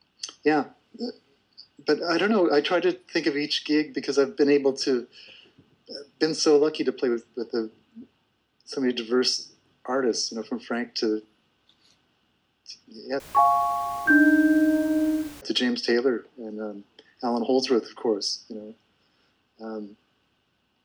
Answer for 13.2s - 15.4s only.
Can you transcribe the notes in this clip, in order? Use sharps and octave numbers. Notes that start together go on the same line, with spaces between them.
F5 G#5 C#6
D4 D#4 G6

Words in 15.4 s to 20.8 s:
to James Taylor and um, Allan Holdsworth, of course. You know, um,